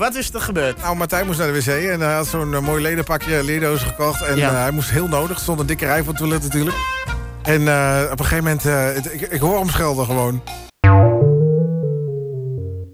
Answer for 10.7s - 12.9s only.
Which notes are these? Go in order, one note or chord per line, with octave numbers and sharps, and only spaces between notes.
G2
A#2
D3
D#3
E3
D3
C#3
C3
F#2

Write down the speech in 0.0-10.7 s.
Wat is er gebeurd? Nou, Martijn moest naar de wc en hij had zo'n eh, mooi ledenpakje leerdozen gekocht. En Ja. hij moest heel nodig. Er stond een dikke rij het toilet natuurlijk. En op een gegeven moment, het- ik, ik hoor hem schelden gewoon.